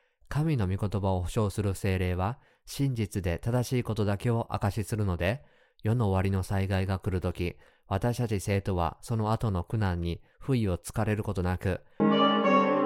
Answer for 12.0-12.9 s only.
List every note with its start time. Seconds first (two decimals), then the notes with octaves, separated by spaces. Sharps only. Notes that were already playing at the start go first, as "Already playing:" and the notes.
Already playing: D#3 G#3 C#4
12.11 D5
12.43 D3 G3 C4 C#5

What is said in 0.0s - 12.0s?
神の御言葉を保証する精霊は真実で正しいことだけを証しするので、世の終わりの災害が来るとき、私たち生徒はその後の苦難に不意をつかれることなく、